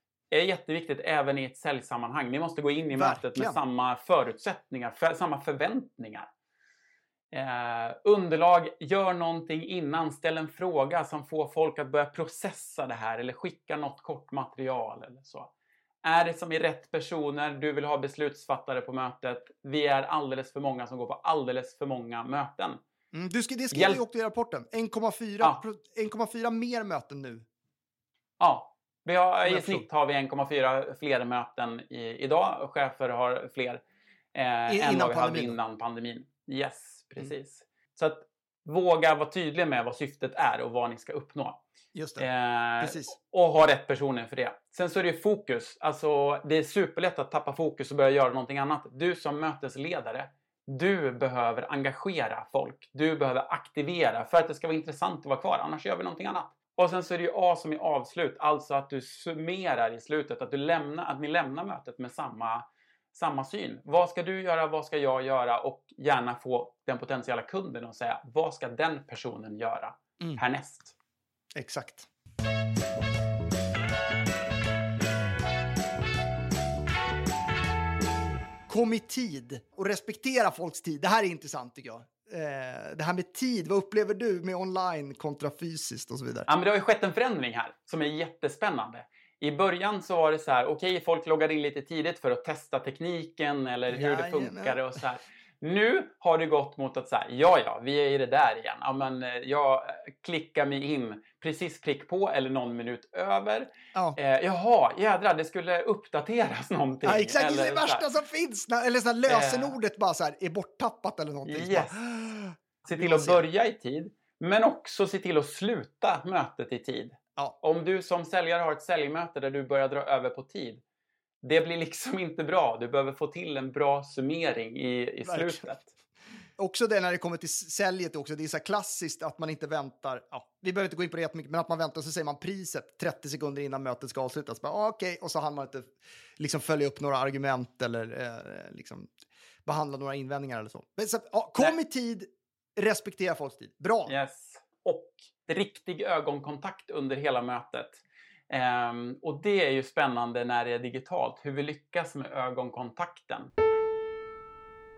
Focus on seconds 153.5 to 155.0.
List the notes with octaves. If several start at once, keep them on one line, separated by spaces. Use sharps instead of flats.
A4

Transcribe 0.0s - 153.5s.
Det är jätteviktigt även i ett säljsammanhang. Ni måste gå in i mötet Verkligen. med samma förutsättningar, för, samma förväntningar. Eh, underlag, gör någonting innan. Ställ en fråga som får folk att börja processa det här eller skicka något kort material eller så. Är det som i rätt personer, du vill ha beslutsfattare på mötet. Vi är alldeles för många som går på alldeles för många möten. Mm, du ska, det skriver Hjälp. ju också i rapporten. 1,4 Ja. pro- 1,4 mer möten nu. Ja, vi har, i snitt har vi 1,4 fler möten i, idag och chefer har fler eh, I- än vad vi hade innan pandemin. Yes, precis. Så att våga vara tydlig med vad syftet är och vad ni ska uppnå. Just det. Eh, Precis. Och ha rätt personer för det. Sen så är det fokus. Alltså, det är superlätt att tappa fokus och börja göra någonting annat. Du som mötesledare, du behöver engagera folk. Du behöver aktivera för att det ska vara intressant att vara kvar. Annars gör vi någonting annat. Och sen så är det ju A som i avslut. Alltså att du summerar i slutet. Att, du lämnar, att ni lämnar mötet med samma, samma syn. Vad ska du göra? Vad ska jag göra? Och gärna få den potentiella kunden att säga vad ska den personen göra Mm. härnäst? Exakt. Kom i tid och respektera folks tid. Det här är intressant tycker jag. Eh, det här med tid, vad upplever du med online kontra fysiskt och så vidare? Ja, men det har ju skett en förändring här som är jättespännande. I början så var det så här, okej, folk loggade in lite tidigt för att testa tekniken eller hur det Jajamän. funkar och så här. Nu har det gått mot att säga, ja, ja, vi är i det där igen. Ja, men eh, jag klickar mig in precis prick på eller någon minut över. Ja. Eh, jaha, jädrar, det skulle uppdateras någonting. Ja, exakt, det är Eller det så här. värsta som finns. Eller så här lösenordet bara så här är borttappat eller någonting. Yes. Bara, Se till att börja i tid. Men också se till att sluta mötet i tid. Ja. Om du som säljare har ett säljmöte där du börjar dra över på tid, det blir liksom inte bra. Du behöver få till en bra summering i, i Verkligen. slutet. Också det när det kommer till säljet också, det är så här klassiskt att man inte väntar, ja, vi behöver inte gå in på det jättemycket, men att man väntar och så säger man priset 30 sekunder innan mötet ska avslutas. Bara, ah, Okej, och så hann man inte liksom följa upp några argument eller eh, liksom behandla några invändningar eller så. Men så, ja, kom i tid, respektera folks tid. Bra! Yes. Och riktig ögonkontakt under hela mötet. Ehm, och det är ju spännande när det är digitalt, hur vi lyckas med ögonkontakten.